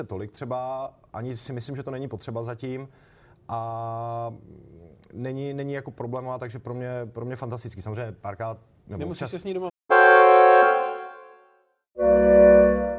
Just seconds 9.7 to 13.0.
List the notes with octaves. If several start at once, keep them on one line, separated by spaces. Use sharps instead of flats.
F#4 A4 C5 C#5 F5 G5
C2 A#3 F#4 B4 D5